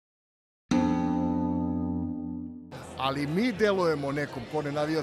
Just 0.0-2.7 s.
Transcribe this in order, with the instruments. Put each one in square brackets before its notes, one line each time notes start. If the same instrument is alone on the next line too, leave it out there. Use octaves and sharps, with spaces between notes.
[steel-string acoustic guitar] F2 [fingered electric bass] B3 D4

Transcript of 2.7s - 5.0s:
ali mi delujemo nekom ko ne navija